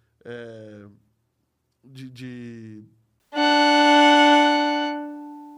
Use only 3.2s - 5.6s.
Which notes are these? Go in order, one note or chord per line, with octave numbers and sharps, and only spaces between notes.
D4 F#5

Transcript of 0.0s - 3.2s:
é, de, de